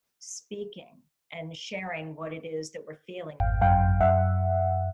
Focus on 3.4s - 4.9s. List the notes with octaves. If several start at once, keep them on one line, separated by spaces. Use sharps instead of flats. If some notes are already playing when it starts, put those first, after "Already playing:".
Already playing: G#1 F2 F5 G5
F#2 F5 G5
F#2 E5 F#5